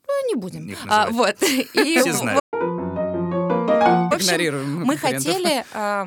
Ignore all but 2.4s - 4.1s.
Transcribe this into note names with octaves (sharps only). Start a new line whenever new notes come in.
A#4
F3 B4
F#2
F#2 D#5
F3
F3 C#5
A#3 B4
A#3 D#5
G#5
F3 F#5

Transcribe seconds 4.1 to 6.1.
в общем, Игнорируем мы хотели...